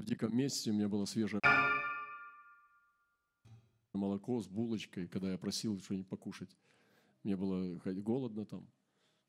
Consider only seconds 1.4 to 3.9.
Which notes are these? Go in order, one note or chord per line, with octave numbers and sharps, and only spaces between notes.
D6 F6 A6 D7 D#7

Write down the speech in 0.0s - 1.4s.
диком месте у меня было свежее